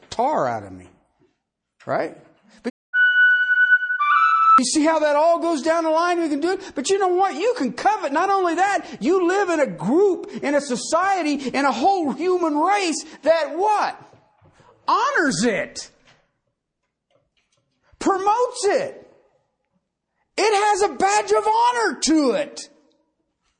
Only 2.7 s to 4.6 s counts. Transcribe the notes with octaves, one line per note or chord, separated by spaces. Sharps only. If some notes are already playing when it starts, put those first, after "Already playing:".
F#6
D6
F#6
E6
E6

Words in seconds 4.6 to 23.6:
you see how that all goes down the line? We can do it. But you know what? You can covet. Not only that, you live in a group, in a society, in a whole human race that what? Honors it. Promotes it. It has a badge of honor to it.